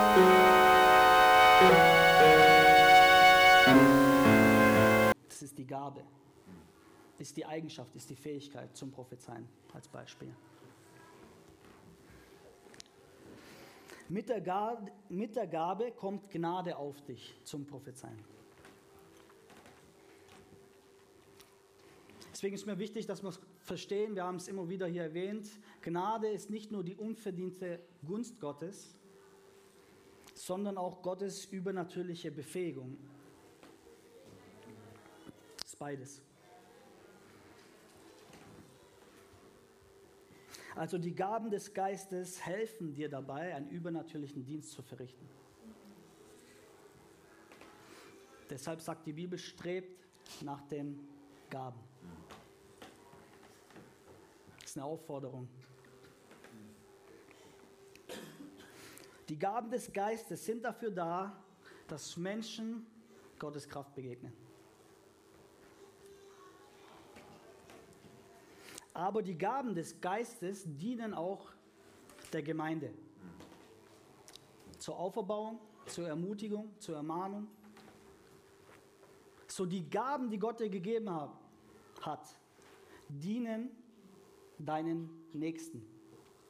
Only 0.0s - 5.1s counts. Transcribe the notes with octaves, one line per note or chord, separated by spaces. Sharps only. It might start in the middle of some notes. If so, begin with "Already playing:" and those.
Already playing: G#3 D#4 A4 C5 D#5 F#5
F#3
F#3
E3 F#4 C#5 F#5
D#3
C3
C#3 C#4 F#4 C5
A2
A2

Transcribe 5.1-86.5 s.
Das ist die Gabe ist die Eigenschaft, ist die Fähigkeit zum Prophezeien als Beispiel. Mit der, Gabe, mit der Gabe kommt Gnade auf dich zum Prophezeien. Deswegen ist mir wichtig, dass wir es verstehen, wir haben es immer wieder hier erwähnt, Gnade ist nicht nur die unverdiente Gunst Gottes, sondern auch Gottes übernatürliche Befähigung. Das ist beides. Also die Gaben des Geistes helfen dir dabei, einen übernatürlichen Dienst zu verrichten. Deshalb sagt die Bibel, strebt nach den Gaben. Das ist eine Aufforderung. Die Gaben des Geistes sind dafür da, dass Menschen Gottes Kraft begegnen. Aber die Gaben des Geistes dienen auch der Gemeinde. Zur Auferbauung, zur Ermutigung, zur Ermahnung. So die Gaben, die Gott dir gegeben hat, dienen deinen Nächsten.